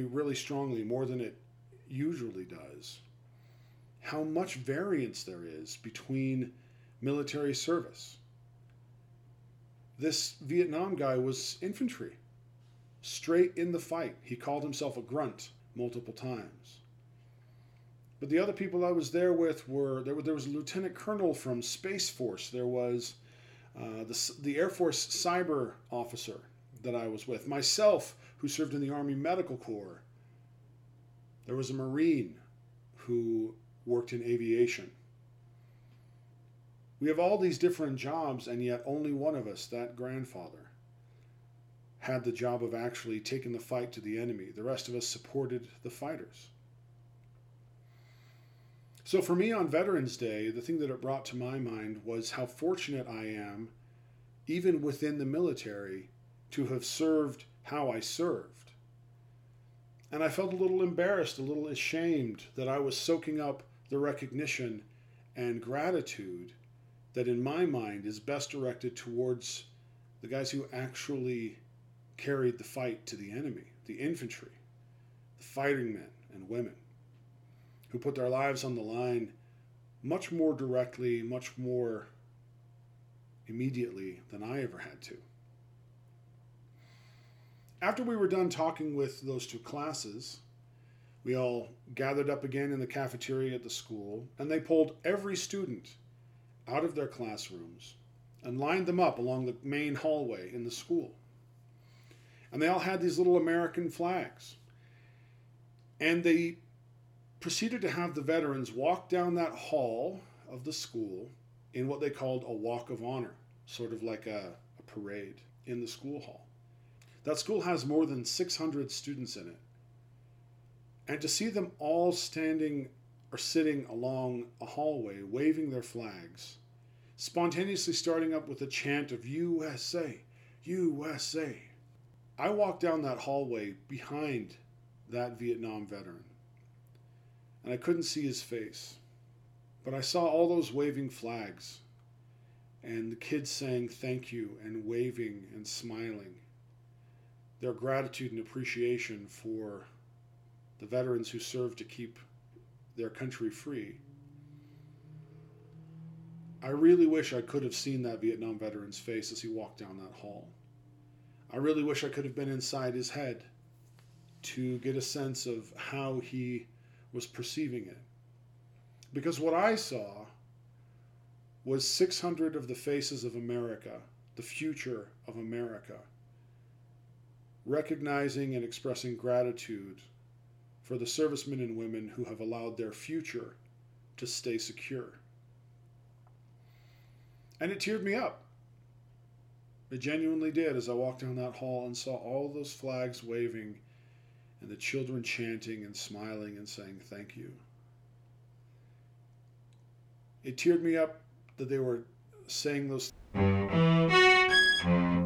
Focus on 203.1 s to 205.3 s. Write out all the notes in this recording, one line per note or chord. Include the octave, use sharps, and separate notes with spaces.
G2
E3
F#4
G#6
F2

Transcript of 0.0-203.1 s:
really strongly, more than it usually does, how much variance there is between military service. This Vietnam guy was infantry, straight in the fight. He called himself a grunt multiple times. But the other people I was there with were there, was a lieutenant colonel from Space Force. There was uh, the, the Air Force cyber officer that I was with. Myself, who served in the Army Medical Corps. There was a Marine who worked in aviation. We have all these different jobs, and yet only one of us, that grandfather, had the job of actually taking the fight to the enemy. The rest of us supported the fighters. So for me on Veterans Day, the thing that it brought to my mind was how fortunate I am, even within the military, to have served how I served. And I felt a little embarrassed, a little ashamed that I was soaking up the recognition and gratitude that, in my mind, is best directed towards the guys who actually carried the fight to the enemy, the infantry, the fighting men and women who put their lives on the line much more directly, much more immediately than I ever had to. After we were done talking with those two classes, we all gathered up again in the cafeteria at the school, and they pulled every student out of their classrooms and lined them up along the main hallway in the school. And they all had these little American flags. And they proceeded to have the veterans walk down that hall of the school in what they called a walk of honor, sort of like a, a parade in the school hall. That school has more than 600 students in it. And to see them all standing or sitting along a hallway waving their flags, spontaneously starting up with a chant of USA, USA. I walked down that hallway behind that Vietnam veteran and I couldn't see his face. But I saw all those waving flags and the kids saying thank you and waving and smiling. Their gratitude and appreciation for the veterans who served to keep their country free. I really wish I could have seen that Vietnam veteran's face as he walked down that hall. I really wish I could have been inside his head to get a sense of how he was perceiving it. Because what I saw was 600 of the faces of America, the future of America, recognizing and expressing gratitude for the servicemen and women who have allowed their future to stay secure. And it teared me up. It genuinely did as I walked down that hall and saw all those flags waving and the children chanting and smiling and saying thank you. It teared me up that they were saying those